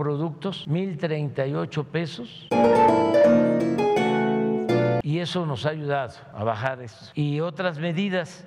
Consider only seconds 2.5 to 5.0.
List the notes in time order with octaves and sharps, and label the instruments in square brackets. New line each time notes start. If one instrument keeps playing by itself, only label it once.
[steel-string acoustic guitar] G#2 F3 A#3 D4 G#4 G#5
A#4 A#5
A4 A5
E4 E5
D5
F#2 C#3 F3 A#3 D#4 D#5
E4 E5
G#4 G#5
C#3 E3 A3 F#4 F#5
B2 F#3 B3 D4 F4 F5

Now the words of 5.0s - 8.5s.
y eso nos ha ayudado a bajar esto. Y otras medidas